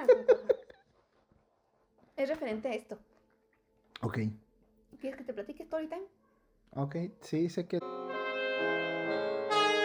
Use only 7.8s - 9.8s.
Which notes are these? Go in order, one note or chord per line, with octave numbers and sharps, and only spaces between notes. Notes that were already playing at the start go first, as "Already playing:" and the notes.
Already playing: C#3 F#3 C4
C#3 G#3 C4 C5
C#3 E3 G#3
A2 G#3 C#4
G#2 D#3 A3 G#4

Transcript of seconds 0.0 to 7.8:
hacen? Es referente a esto. Ok. ¿Quieres que te platique story time? Ok, sí, sé que